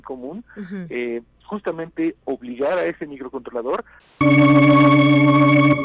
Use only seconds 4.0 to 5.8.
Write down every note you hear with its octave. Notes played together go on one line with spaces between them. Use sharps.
C#3 D4 C#6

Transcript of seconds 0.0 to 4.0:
común, eh, justamente obligar a ese microcontrolador